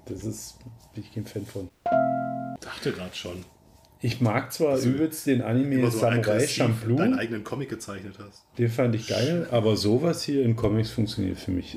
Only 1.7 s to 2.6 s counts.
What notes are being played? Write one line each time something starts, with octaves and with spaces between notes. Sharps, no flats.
F5
C3 F3 A3 C4 E5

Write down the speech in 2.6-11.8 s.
Dachte gerade schon. Ich mag zwar übelst den Anime so Samurai Champloo. deinen eigenen Comic gezeichnet hast. Den fand ich geil, aber sowas hier in Comics funktioniert für mich.